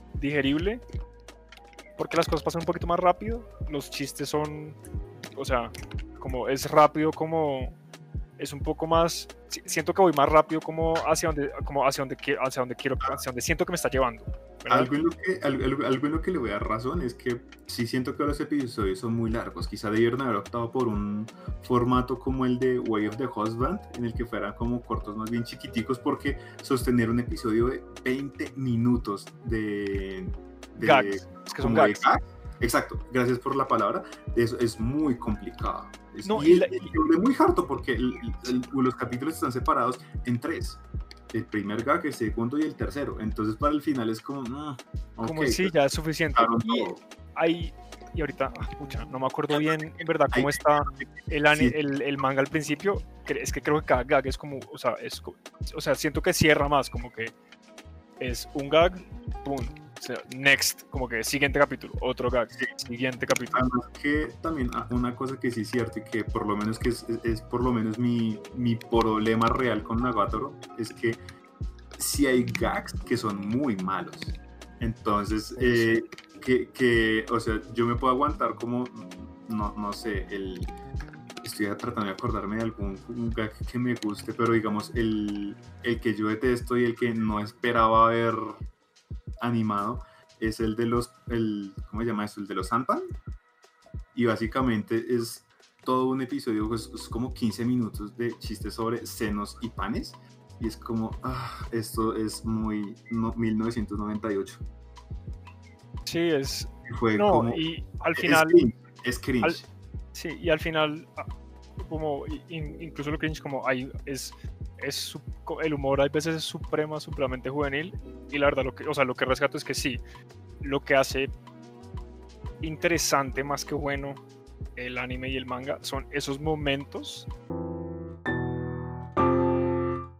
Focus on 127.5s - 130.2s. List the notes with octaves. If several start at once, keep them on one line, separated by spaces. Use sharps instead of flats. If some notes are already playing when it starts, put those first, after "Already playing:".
Already playing: F2 E3
E2 B2 A6
F2 C3 F3 D6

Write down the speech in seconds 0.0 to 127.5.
digerible porque las cosas pasan un poquito más rápido los chistes son o sea como es rápido como es un poco más si- siento que voy más rápido como hacia donde como hacia donde hacia donde quiero hacia donde siento que me está llevando. Algo en, lo que, algo, algo- en lo que le voy a dar razón es que sí siento que los episodios son muy largos. Quizá debieron haber optado por un formato como el de Way of the Husband, en el que fueran como cortos más bien chiquiticos, porque sostener un episodio de 20 minutos de... de Gags. Es que son gags. gags, Exacto, gracias por la palabra. Eso es muy complicado. Es- No, y y la- es- y es muy harto porque el- el- los capítulos están separados en tres. El primer gag, el segundo y el tercero. Entonces para el final es como... mm, Como ok, sí, ya es suficiente. claro, Y hay, y ahorita, ah, pucha, no me acuerdo bien en verdad cómo Hay- está el, Sí. el, el manga al principio. Es que creo que cada gag es como, o sea, es, o sea, siento que cierra más, como que es un gag, pum, next, como que siguiente capítulo, otro gag, siguiente capítulo. Además que también ah, una cosa que sí es cierto y que por lo menos que es, es- es por lo menos mi, mi problema real con Nagatoro es que sí hay gags que son muy malos. Entonces, eh, que, que, o sea, yo me puedo aguantar como, no, no sé, el... Estoy tratando de acordarme de algún gag que me guste, pero digamos, el, el que yo detesto y el que no esperaba haber animado es el de los, el, ¿cómo se llama eso? El de los Santan. Y básicamente es todo un episodio, pues, es como 15 minutos de chistes sobre senos y panes. Y es como, ah, esto es muy no, 1998. Sí, es, Fue no, como, y al es final, cringe, es cringe. al- sí, y al final, como, in- incluso lo cringe, como hay, es, es, el humor a veces es suprema, supremamente juvenil, y la verdad, lo que, o sea, lo que rescato es que sí, lo que hace interesante más que bueno el anime y el manga son esos momentos